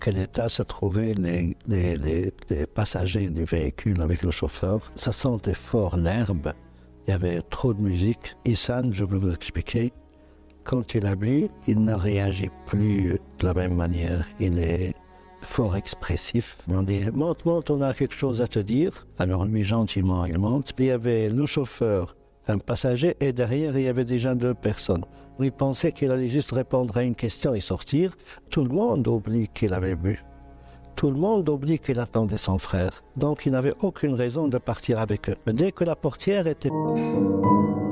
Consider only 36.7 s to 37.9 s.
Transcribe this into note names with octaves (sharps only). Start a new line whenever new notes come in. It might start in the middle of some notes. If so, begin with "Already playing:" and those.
Already playing: D#3 A#5
A#3
G2
G#1 B5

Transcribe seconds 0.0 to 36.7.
quel état se trouvaient les, les, les, passagers du véhicule avec le chauffeur. Ça sentait fort l'herbe. Il y avait trop de musique. Issan, je vais vous expliquer, quand il a bu, il ne réagit plus de la même manière. Il est fort expressif. On dit monte, monte, on a quelque chose à te dire. Alors lui gentiment il monte. Il y avait le chauffeur, un passager et derrière il y avait déjà deux personnes. Il pensait qu'il allait juste répondre à une question et sortir? Tout le monde oublie qu'il avait bu. Tout le monde oublie qu'il attendait son frère. Donc il n'avait aucune raison de partir avec eux. Mais dès que la portière était